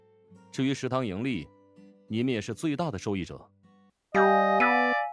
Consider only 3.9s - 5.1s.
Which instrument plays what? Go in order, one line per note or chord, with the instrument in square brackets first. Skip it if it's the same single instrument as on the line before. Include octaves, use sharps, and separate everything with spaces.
[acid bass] G3 [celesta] G4 G6 [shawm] D#5 [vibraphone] F5 G#5
[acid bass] B3 [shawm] D5 [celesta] E6 B6 D#7